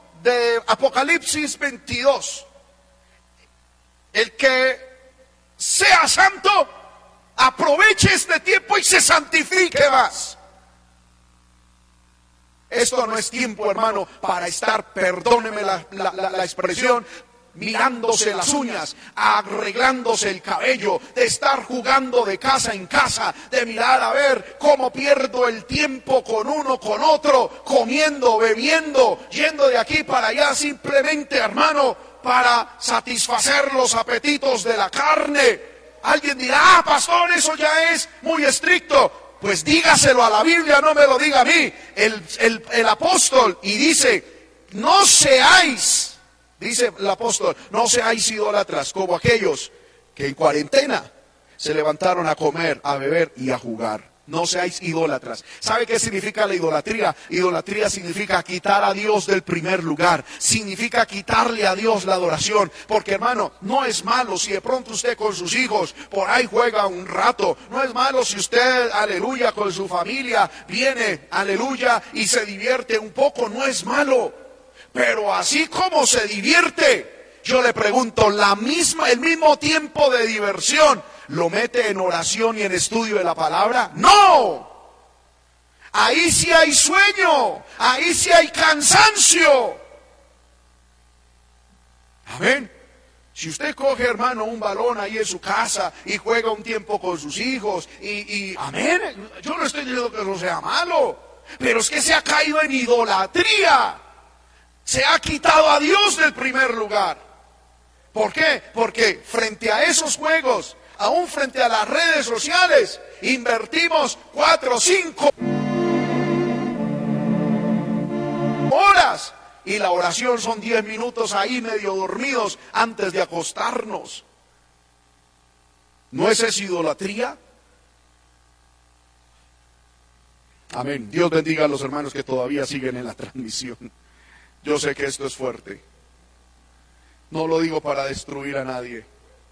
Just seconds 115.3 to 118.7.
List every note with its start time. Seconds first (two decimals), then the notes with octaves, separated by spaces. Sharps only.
115.41 D3 G#3 B3 F4
116.75 D3 F3 A3 D4
118.09 D3 A3 D4 F4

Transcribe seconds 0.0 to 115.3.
de Apocalipsis 22. El que sea santo, aproveche este tiempo y se santifique más. Esto no es tiempo, hermano, para estar, perdóneme la, la, expresión, mirándose las uñas, arreglándose el cabello, de estar jugando de casa en casa, de mirar a ver cómo pierdo el tiempo con uno, con otro, comiendo, bebiendo, yendo de aquí para allá, simplemente, hermano, para satisfacer los apetitos de la carne. Alguien dirá, ah, pastor, eso ya es muy estricto. Pues dígaselo a la Biblia, no me lo diga a mí. El, el, el apóstol y dice, no seáis Dice el apóstol, no seáis idólatras como aquellos que en cuarentena se levantaron a comer, a beber y a jugar. No seáis idólatras. ¿Sabe qué significa la idolatría? Idolatría significa quitar a Dios del primer lugar. Significa quitarle a Dios la adoración. Porque hermano, no es malo si de pronto usted con sus hijos por ahí juega un rato. No es malo si usted, aleluya, con su familia viene, aleluya, y se divierte un poco. No es malo. Pero así como se divierte, yo le pregunto, la misma, el mismo tiempo de diversión, ¿lo mete en oración y en estudio de la palabra? No. Ahí sí hay sueño, ahí sí hay cansancio. Amén. Si usted coge, hermano, un balón ahí en su casa y juega un tiempo con sus hijos y, y amén, yo no estoy diciendo que eso sea malo, pero es que se ha caído en idolatría se ha quitado a Dios del primer lugar. ¿Por qué? Porque frente a esos juegos, aún frente a las redes sociales, invertimos cuatro o cinco